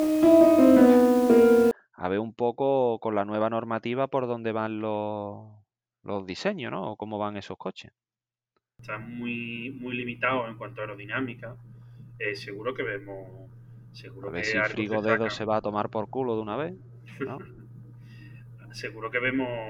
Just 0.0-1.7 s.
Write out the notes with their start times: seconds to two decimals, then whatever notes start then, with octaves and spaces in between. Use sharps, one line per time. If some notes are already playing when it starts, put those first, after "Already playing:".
Already playing: D#4
0.23 E4
0.41 D#4
0.58 C4
0.76 B3
1.30 A#3